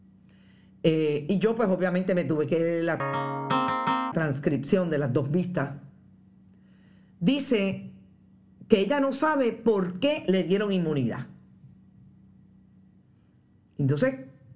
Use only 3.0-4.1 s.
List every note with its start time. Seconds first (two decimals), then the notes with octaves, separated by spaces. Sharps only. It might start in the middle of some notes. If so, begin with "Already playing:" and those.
Already playing: C#3 C#4 D#4
3.13 A#3
3.50 A#3 C4
3.68 C4
3.86 A#3 C4